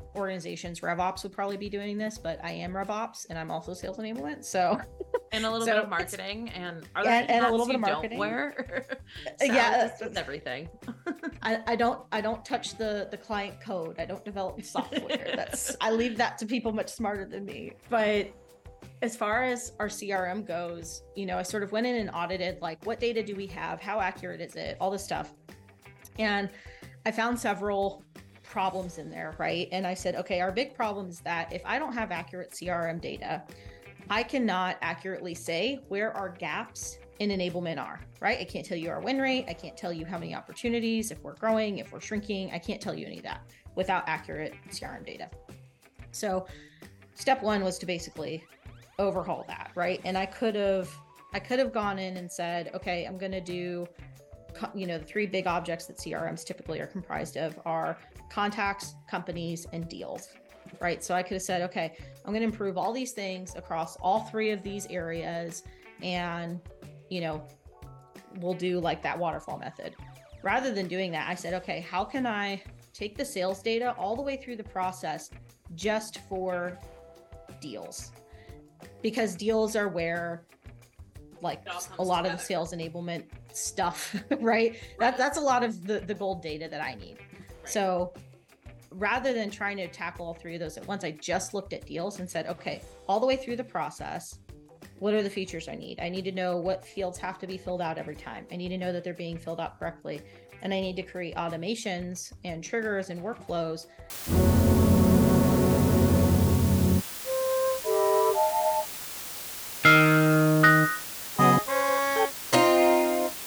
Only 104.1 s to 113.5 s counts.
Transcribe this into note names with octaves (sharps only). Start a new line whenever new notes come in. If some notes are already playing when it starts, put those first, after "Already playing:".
F#1 E2 C3 F#3 A3
C5
G4 A4 D#5 B5
D#5 F5 A5
D#3 E6 F6 C7
D#6 F#6 A#6
C#3 F#3 B3 G#4 D#5
C#4 C5
A4 G5
C4 D#4 F4